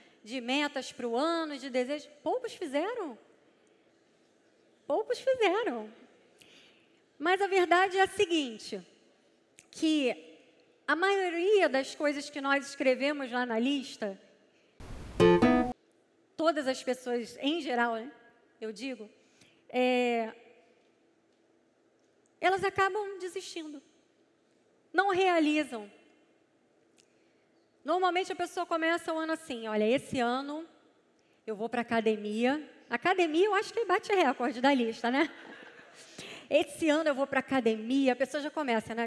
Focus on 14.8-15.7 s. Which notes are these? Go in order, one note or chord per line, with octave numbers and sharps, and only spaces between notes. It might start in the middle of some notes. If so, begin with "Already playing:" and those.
F3 A4
B3 D#4 E4 E5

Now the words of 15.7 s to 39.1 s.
todas as pessoas em geral, né, eu digo, é, elas acabam desistindo, não realizam. Normalmente a pessoa começa o ano assim: olha, esse ano eu vou para academia. Academia, eu acho que bate recorde da lista, né? Esse ano eu vou para academia, a pessoa já começa, né?